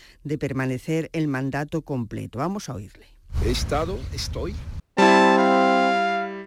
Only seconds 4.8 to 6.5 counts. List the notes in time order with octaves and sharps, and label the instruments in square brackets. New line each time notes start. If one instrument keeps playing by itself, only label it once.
[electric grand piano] G3 E4 [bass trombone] C4 [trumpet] A5
[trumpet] F5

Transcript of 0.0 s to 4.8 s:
de permanecer el mandato completo. Vamos a oírle. He estado, estoy